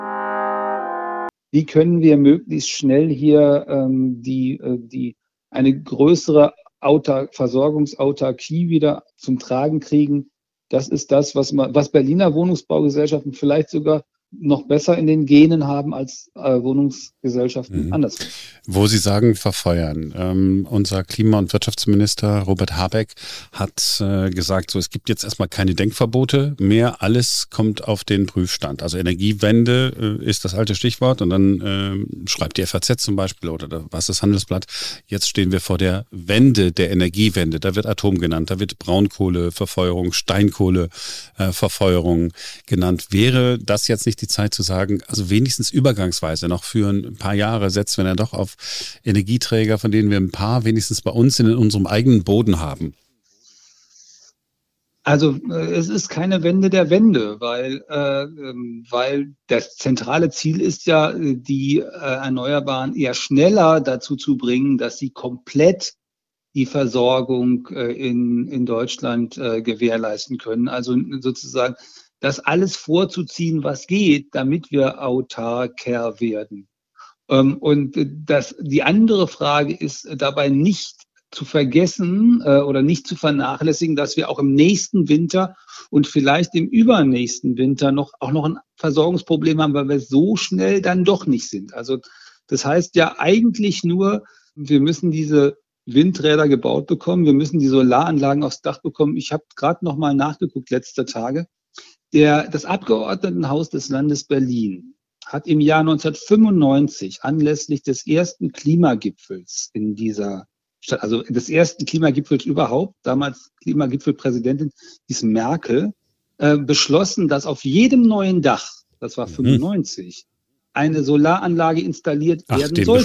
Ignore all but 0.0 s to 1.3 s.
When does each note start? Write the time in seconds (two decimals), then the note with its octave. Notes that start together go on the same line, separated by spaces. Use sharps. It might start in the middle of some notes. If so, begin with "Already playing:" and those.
Already playing: G#3 C4 D#4 G4
0.33 G5
0.76 G#3 B3 F4